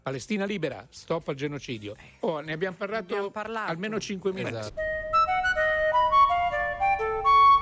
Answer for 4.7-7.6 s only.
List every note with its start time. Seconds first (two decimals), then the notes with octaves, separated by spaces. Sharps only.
4.77 D#5
5.13 E6
5.27 F#5
5.43 F#6
5.55 D#5
5.93 B5
6.11 C#6
6.29 F5
6.52 D5
6.80 G5
6.99 A4
7.24 C#6